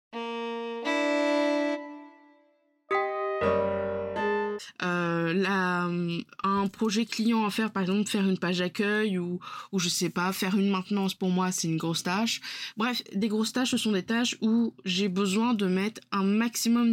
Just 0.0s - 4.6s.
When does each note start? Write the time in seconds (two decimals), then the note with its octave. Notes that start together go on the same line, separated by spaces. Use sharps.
0.14 A#3
0.84 D4 E4
2.91 G4 D#5 G5 D#6 B6
3.41 F#1 G3 A#4 C#5
4.16 G#3 A5